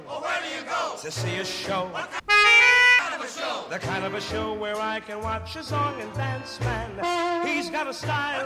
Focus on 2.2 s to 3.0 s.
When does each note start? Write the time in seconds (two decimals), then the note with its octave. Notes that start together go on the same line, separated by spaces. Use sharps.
2.29 G#4
2.45 A#4
2.61 B4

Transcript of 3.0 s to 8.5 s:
What kind of a show? The kind of a show where I can watch a song and dance man. He's got a style.